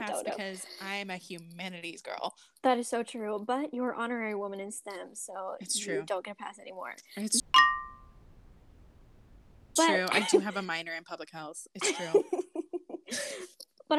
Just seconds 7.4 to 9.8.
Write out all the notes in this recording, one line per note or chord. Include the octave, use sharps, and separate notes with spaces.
C6 D6 A#6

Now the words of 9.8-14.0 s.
But- true. I do have a minor in public health. It's true. but